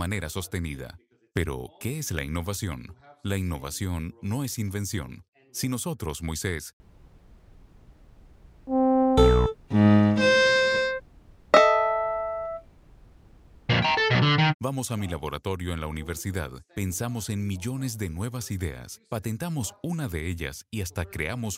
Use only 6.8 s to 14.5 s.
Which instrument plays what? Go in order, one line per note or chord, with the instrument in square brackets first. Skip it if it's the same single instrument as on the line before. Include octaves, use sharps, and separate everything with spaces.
[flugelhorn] C4
[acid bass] B1 [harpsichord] A4
[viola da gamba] G#2
C5
[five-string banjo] A4 D#5 [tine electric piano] E5
[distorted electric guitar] F2 A#2
G5 A#5
A4
B2 F#3
D3
D#3